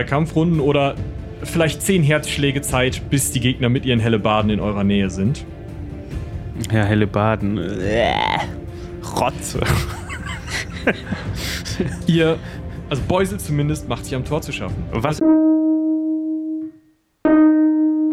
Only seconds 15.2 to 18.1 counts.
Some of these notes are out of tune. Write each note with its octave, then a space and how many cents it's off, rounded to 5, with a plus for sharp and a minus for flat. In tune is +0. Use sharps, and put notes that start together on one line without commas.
D#4 +20
D#4 -5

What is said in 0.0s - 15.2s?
Kampfrunden oder vielleicht zehn Herzschläge Zeit, bis die Gegner mit ihren Hellebarden in eurer Nähe sind. Ja, Hellebaden. Äh, Rotze. Ihr, also Beusel zumindest, macht sich am Tor zu schaffen. Was